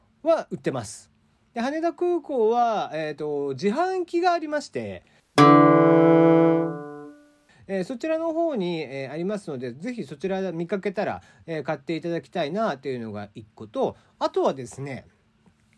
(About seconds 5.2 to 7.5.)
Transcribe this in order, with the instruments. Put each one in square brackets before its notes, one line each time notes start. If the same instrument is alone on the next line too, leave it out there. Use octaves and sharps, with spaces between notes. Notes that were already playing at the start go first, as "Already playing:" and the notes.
[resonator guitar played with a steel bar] D3 [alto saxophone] E3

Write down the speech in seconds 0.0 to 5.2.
は売ってます。で羽田空港は、えっ、ー、と、自販機がありまして、